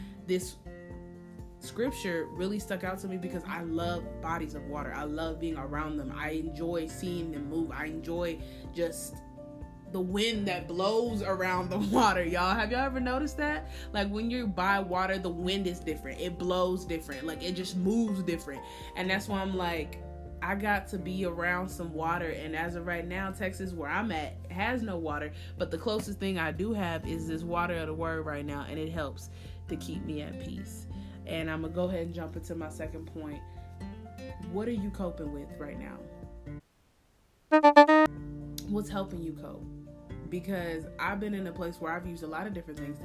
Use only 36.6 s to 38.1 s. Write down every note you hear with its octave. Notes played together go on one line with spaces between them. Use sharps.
D#4
D4
D4
D#4